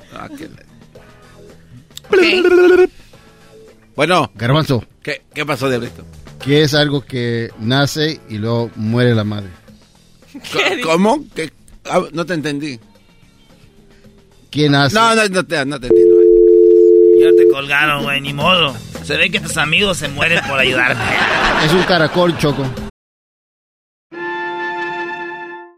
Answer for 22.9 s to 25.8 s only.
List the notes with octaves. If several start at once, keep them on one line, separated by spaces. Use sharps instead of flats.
F4 A5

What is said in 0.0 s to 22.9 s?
Ah, ¿qué le- Ok. Bueno, Garbanzo. ¿qué, qué pasó, Diablito? ¿Qué es algo que nace y luego muere la madre? ¿Cómo? ¿Qué? Ah, no te entendí. ¿Quién nace? No, no, no te, no te entiendo. Ya te colgaron, güey, ni modo. Se ve que tus amigos se mueren por ayudarte. Es un caracol, Choco.